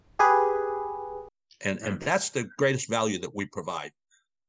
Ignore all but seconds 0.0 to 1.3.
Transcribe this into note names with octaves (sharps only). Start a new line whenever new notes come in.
G4 G#4 B4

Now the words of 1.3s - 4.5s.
And, and that's the greatest value that we provide.